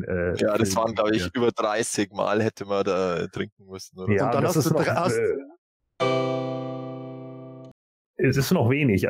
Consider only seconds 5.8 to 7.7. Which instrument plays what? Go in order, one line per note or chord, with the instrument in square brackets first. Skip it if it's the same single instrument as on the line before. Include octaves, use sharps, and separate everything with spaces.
[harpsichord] C3 E3 G4